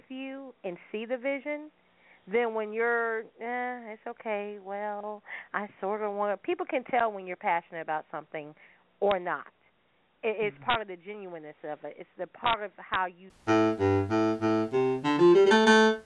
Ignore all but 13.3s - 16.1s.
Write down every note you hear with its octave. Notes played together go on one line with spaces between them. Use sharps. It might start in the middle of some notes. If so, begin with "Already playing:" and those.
A2
G2
A2
A2
C3
D3
F3
G3
G3
A3
A3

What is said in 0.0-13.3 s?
you and see the vision than when you're, eh, it's okay. Well, I sort of want. People can tell when you're passionate about something or not. It, it's part of the genuineness of it. It's the part of how you